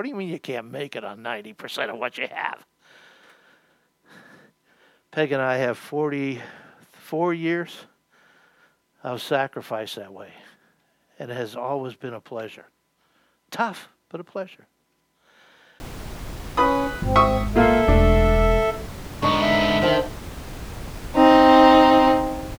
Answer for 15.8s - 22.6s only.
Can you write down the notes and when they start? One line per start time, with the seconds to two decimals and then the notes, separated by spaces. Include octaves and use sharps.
16.57 C#4 B4 B5 D#6
17.02 G#1 C4
17.16 E5 C#6 D#6
17.55 A#2 A#3 F4 A4 E5
17.88 E1 A3 D4
19.22 G#2 D3 B3 D#4 C#6
19.41 E5
19.82 D#3 C5 G5 A5
21.16 C4 D#4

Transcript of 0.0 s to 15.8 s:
do you mean you can't make it on 90% of what you have? Peg and I have 44 years of sacrifice that way. And it has always been a pleasure. Tough, but a pleasure.